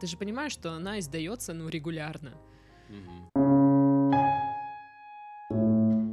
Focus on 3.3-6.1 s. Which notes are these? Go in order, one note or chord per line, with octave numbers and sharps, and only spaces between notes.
C#3
G#5
A2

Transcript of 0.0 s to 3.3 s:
Ты же понимаешь, что она издается, ну, регулярно. Мгм.